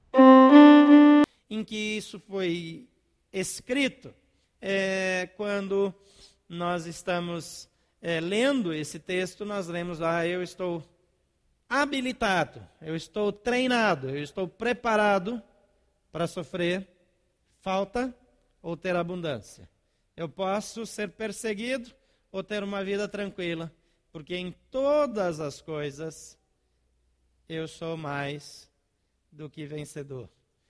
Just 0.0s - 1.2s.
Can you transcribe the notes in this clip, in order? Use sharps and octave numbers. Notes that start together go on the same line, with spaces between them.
C4
D4
D4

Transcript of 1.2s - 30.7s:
em que isso foi escrito. É, quando nós estamos é, lendo esse texto, nós lemos ah, Eu estou habilitado, eu estou treinado, eu estou preparado para sofrer falta ou ter abundância. Eu posso ser perseguido ou ter uma vida tranquila, porque em todas as coisas eu sou mais do que vencedor.